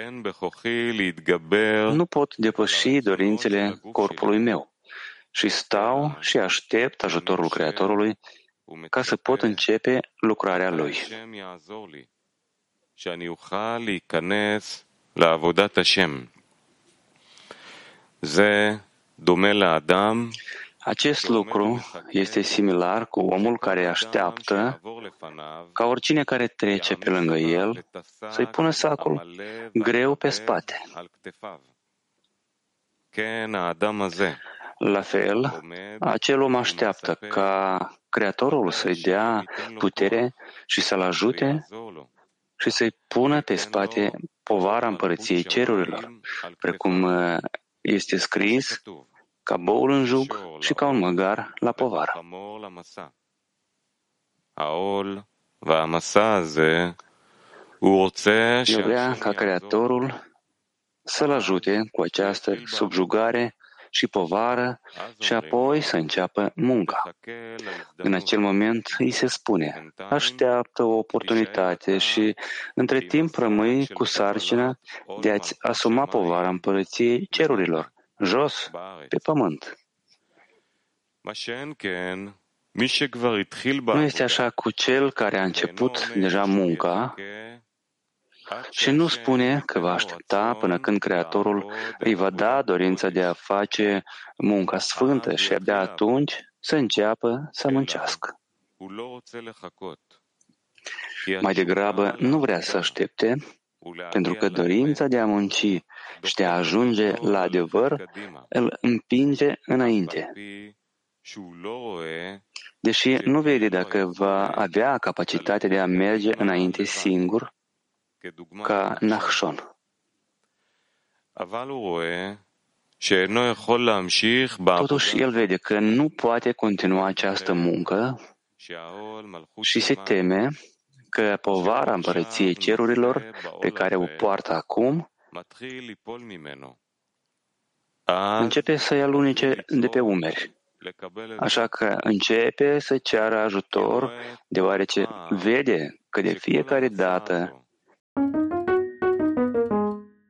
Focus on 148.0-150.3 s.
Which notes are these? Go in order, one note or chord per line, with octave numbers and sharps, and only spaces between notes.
C#4
D#4
F4
F#4
F#4
D#4
B3
A#3
G#3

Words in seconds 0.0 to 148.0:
nu pot depăși dorințele corpului meu și stau și aștept ajutorul Creatorului ca să pot începe lucrarea Lui. Acest lucru este similar cu omul care așteaptă ca oricine care trece pe lângă el să-i pună sacul greu pe spate. La fel, acel om așteaptă ca Creatorul să-i dea putere și să-l ajute și să-i pună pe spate povara împărăției cerurilor, precum uh, este scris, ca boul în jug și ca un măgar la povară. El vrea ca Creatorul să-l ajute cu această subjugare și povară și apoi să înceapă munca. În acel moment îi se spune, așteaptă o oportunitate și între timp rămâi cu sarcina de a-ți asuma povara împărăției cerurilor, jos, pe pământ. Nu este așa cu cel care a început deja munca și nu spune că va aștepta până când Creatorul îi va da dorința de a face munca sfântă și abia atunci să înceapă să muncească. Mai degrabă nu vrea să aștepte, pentru că dorința de a munci și de a ajunge la adevăr îl împinge înainte. Deși nu vede dacă va avea capacitatea de a merge înainte singur, ca Nachshon. Totuși, el vede că nu poate continua această muncă și se teme că povara împărăției cerurilor pe care o poartă acum începe să-i alunice de pe umeri. Așa că începe să ceară ajutor, deoarece vede că de fiecare dată